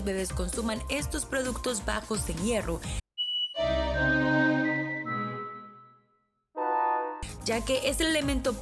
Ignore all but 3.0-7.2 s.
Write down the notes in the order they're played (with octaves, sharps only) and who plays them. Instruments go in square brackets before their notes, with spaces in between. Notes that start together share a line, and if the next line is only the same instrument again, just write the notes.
[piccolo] F#7
[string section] C2 D#4 D5 [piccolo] E5
[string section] C#3 C4 D#4 [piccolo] G6
[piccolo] B6
[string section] B2 G#3 [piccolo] E6
[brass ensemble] D#4 F4 F#4 B4 A5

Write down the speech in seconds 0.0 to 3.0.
bebés consuman estos productos bajos en hierro,